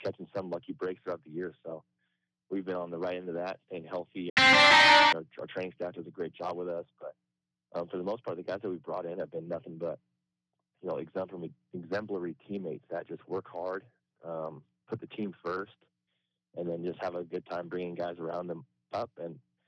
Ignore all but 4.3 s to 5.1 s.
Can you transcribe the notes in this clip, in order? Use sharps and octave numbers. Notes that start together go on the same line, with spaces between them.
C4
D4
D#4
D4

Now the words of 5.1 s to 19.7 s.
Our, our training staff does a great job with us, but um, for the most part, the guys that we brought in have been nothing but, you know, exemplary exemplary teammates that just work hard, um, put the team first, and then just have a good time bringing guys around them up and